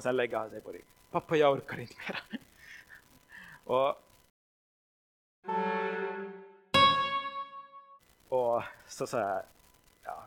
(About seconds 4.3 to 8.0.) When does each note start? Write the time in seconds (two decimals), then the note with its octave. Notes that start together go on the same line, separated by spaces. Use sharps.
5.48 F#3 G3 A4
6.74 C#5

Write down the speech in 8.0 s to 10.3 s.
och så säger ja,